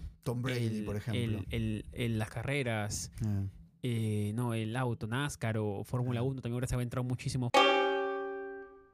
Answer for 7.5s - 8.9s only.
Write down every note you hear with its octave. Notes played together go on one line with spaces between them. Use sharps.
C#4 G4